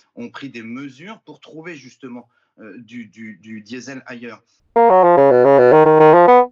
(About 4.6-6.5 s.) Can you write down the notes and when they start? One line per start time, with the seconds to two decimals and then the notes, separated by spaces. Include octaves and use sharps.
4.76 A#3
4.90 F#3
5.04 F3
5.17 C#3
5.31 B2
5.45 C#3
5.59 B2
5.73 D#3
5.86 D#3
6.00 D#3
6.14 F3
6.28 B3